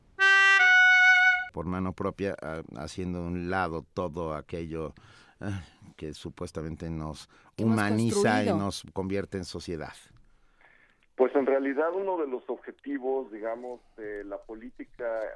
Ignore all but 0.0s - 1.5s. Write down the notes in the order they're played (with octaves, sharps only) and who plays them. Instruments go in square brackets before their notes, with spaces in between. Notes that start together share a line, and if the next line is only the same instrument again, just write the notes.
[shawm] G4
F#5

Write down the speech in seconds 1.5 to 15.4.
por mano propia, haciendo un lado todo aquello ah, que supuestamente nos humaniza y nos convierte en sociedad. Pues en realidad uno de los objetivos, digamos, de la política